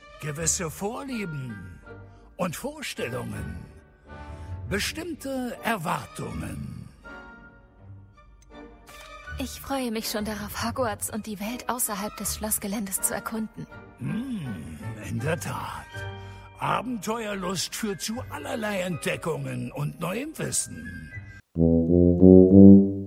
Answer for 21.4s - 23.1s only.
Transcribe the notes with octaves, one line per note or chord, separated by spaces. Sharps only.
E2
F2
F#2
G2